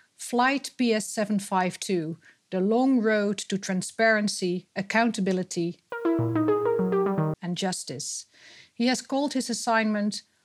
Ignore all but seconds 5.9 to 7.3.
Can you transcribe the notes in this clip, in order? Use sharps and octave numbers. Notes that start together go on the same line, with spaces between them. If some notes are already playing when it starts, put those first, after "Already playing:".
A#4
E4
A#2
D#4
G#4
A#4
F#3
G4
G3
D#3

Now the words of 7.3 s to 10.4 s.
and Justice. He has called his assignment